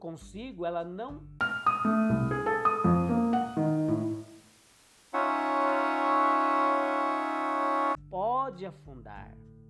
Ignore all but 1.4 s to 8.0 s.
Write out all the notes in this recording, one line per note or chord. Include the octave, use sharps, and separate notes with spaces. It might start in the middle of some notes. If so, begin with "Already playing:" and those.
F6
D#6
A3
C2
G#4
A4
D#6
F2
A#3
F#5
D#3
A2
C#4 D#4 F4 C#5 E5 F#5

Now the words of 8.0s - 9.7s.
pode afundar.